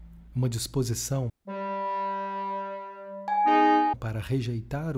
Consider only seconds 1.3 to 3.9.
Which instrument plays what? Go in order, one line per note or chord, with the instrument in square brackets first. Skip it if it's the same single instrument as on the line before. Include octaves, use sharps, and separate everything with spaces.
[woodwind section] G3
[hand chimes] G#5
[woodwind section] G#3 B3 D#4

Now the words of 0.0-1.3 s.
uma disposição